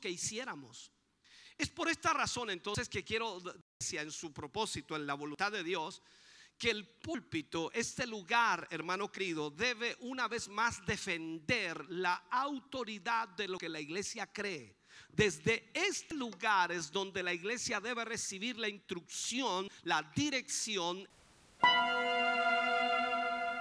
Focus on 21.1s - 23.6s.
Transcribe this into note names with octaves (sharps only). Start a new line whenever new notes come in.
B3 F5 B5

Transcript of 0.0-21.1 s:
que hiciéramos. Es por esta razón entonces que quiero, en su propósito, en la voluntad de Dios, que el púlpito, este lugar, hermano querido, debe una vez más defender la autoridad de lo que la iglesia cree. Desde este lugar es donde la iglesia debe recibir la instrucción, la dirección,